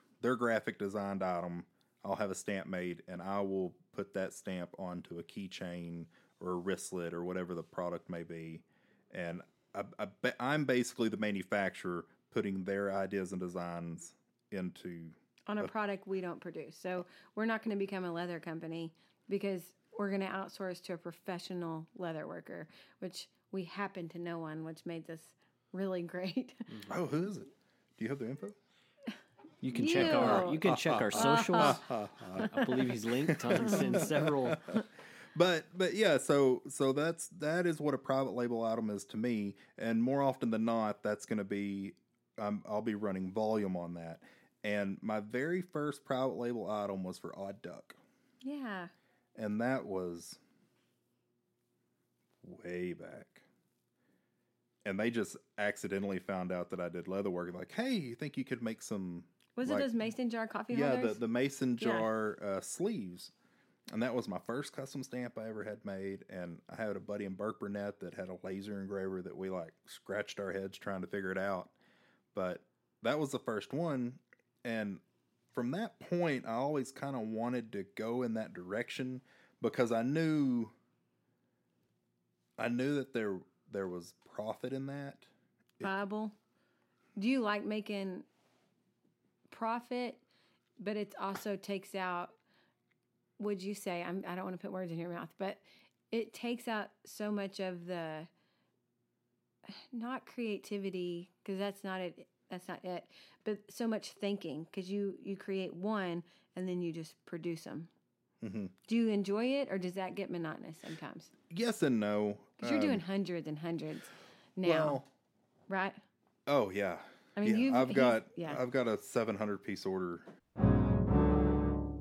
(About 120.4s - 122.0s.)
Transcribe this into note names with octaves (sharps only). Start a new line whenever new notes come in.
B1 F2 G#2 C#3 G#3
C#2 G#2 D3 F#3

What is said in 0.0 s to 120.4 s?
their graphic designed item. I'll have a stamp made, and I will put that stamp onto a keychain or a wristlet or whatever the product may be, and I, I, ba- I'm basically the manufacturer putting their ideas and designs into on a product we don't produce. So we're not going to become a leather company because we're going to outsource to a professional leather worker, which we happen to know one, which made this really great. Mm-hmm. oh who is it? Do you have the info? You can check our You. you can check our socials. I believe he's linked on in several. But but yeah so so that's that is what a private label item is to me and more often than not that's going to be um, i'll be running volume on that and my very first private label item was for odd duck yeah. and that was way back and they just accidentally found out that i did leather work like hey you think you could make some Was like- it those mason jar coffee yeah, the, holders? the mason Yeah. jar uh, sleeves. And that was my first custom stamp I ever had made. And I had a buddy in Burkburnett that had a laser engraver that we like scratched our heads trying to figure it out. But that was the first one. And from that point, I always kind of wanted to go in that direction because I knew I knew that there there was profit in that. Viable. Do you like making profit, but it also takes out? Would you say I'm, I don't want to put words in your mouth, but it takes out so much of the not creativity because that's not it. That's not it. But so much thinking because you you create one and then you just produce them. Mm-hmm. Do you enjoy it or does that get monotonous sometimes? Yes and no. Because you're um, doing hundreds and hundreds now, Well, right? oh yeah. I mean, yeah, you've- I've got yeah. I've got a 700 piece order